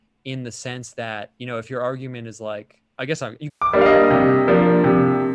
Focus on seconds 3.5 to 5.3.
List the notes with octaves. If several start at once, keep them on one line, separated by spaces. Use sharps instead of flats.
D6
G3 A#3 D4
F5
D#5
C3
F3 A#3 D4
C3